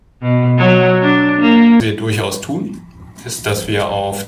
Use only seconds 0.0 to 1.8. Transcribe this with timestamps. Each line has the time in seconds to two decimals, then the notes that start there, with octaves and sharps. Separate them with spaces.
0.22 B2
0.57 F#3
1.02 D4
1.41 A#3